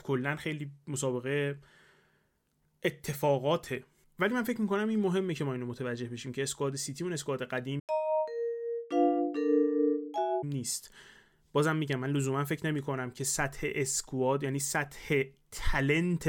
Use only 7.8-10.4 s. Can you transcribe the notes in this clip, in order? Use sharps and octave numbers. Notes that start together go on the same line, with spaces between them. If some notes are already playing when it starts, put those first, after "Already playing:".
D#5 A#5
A#4
D4 F4 B4 F5
D4 A4 A#4
F#4 E5 G#5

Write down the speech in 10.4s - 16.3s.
نیست. بازم میگم من لزوما فکر نمی کنم که سطح squad یعنی سطح تلنت